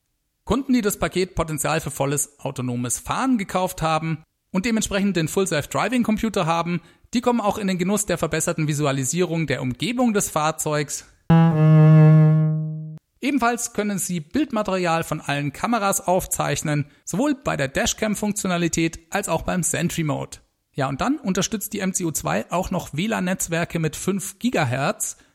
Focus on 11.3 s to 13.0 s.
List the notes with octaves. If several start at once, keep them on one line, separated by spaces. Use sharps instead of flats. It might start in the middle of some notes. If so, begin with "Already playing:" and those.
Already playing: E3
D#3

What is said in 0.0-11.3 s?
Kunden, die das Paket Potenzial für volles autonomes Fahren gekauft haben und dementsprechend den Full Self Driving Computer haben, die kommen auch in den Genuss der verbesserten Visualisierung der Umgebung des Fahrzeugs.